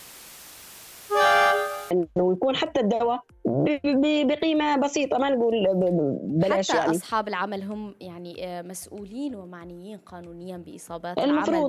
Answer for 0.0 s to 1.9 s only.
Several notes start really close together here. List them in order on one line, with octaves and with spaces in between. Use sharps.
G#4 D5 G5 F5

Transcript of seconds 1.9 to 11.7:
إنه يكون حتى الدواء بقيمة بسيطة ما نقول بلاش حتى يعني. أصحاب العمل هم يعني آه، مسؤولين ومعنيين قانونيا بإصابات العمل